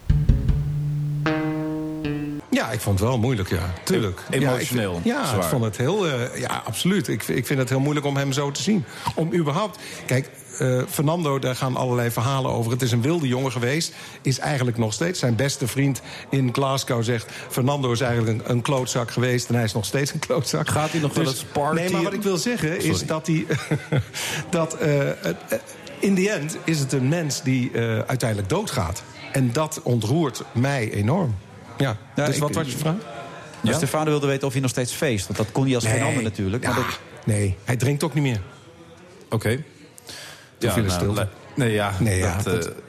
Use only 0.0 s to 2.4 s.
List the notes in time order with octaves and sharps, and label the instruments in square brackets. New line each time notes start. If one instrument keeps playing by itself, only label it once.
[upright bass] D3
C#3
D3
D#3
D3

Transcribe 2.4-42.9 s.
Ja, ik vond het wel moeilijk, ja. Tuurlijk. Emotioneel, Ja, ik, ja, ik vond het heel... eh, ja, absoluut. Ik, ik vind het heel moeilijk om hem zo te zien. Om überhaupt... Kijk, eh, Fernando, daar gaan allerlei verhalen over. Het is een wilde jongen geweest. Is eigenlijk nog steeds. Zijn beste vriend in Glasgow zegt... Fernando is eigenlijk een, een klootzak geweest... en hij is nog steeds een klootzak. Gaat hij nog wel eens partyen? Nee, maar wat ik wil zeggen is dat hij... dat, eh, eh, in the end is het een mens die eh, uiteindelijk doodgaat. En dat ontroert mij enorm. Ja, Ja, dus ik- wat was je vraag? Ja? Stefano wilde weten of hij nog steeds feest. Want dat kon hij als geen Nee. ander natuurlijk. Maar Ja, dat- Nee, hij drinkt ook niet meer. Oké. Toen viel er nou, li- nee, ja, Nee, ja, dat, dat- eh,